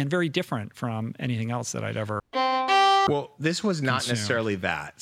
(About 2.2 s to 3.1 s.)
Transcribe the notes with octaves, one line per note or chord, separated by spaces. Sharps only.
C4
G4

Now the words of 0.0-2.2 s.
and very different from anything else that I'd ever.